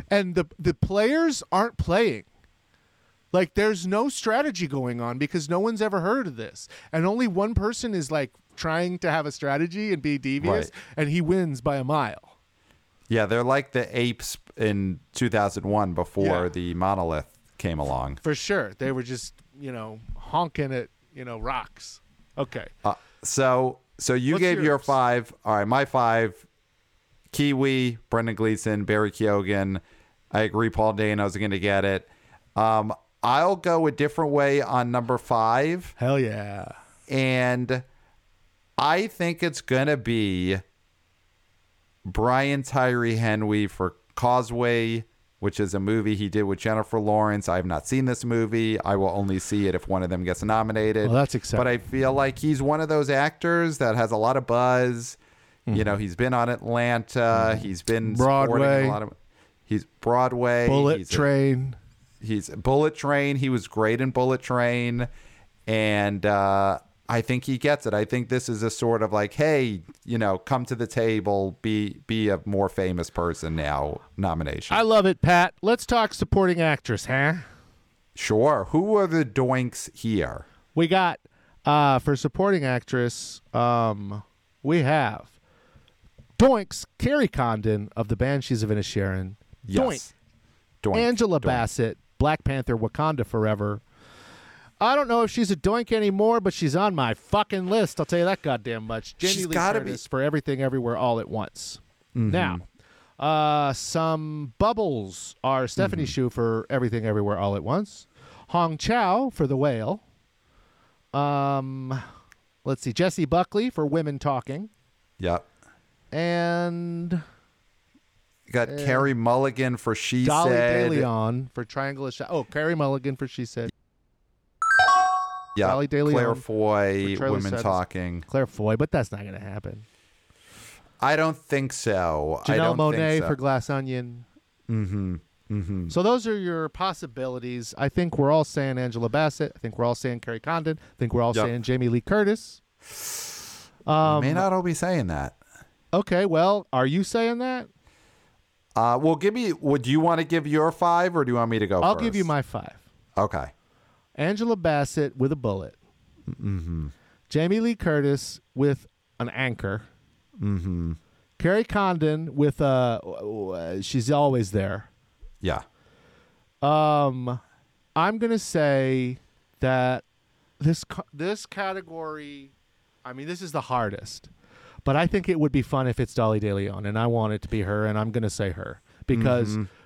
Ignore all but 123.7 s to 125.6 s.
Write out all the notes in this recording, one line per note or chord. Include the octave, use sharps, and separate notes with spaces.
E6
G6
F#5
C#6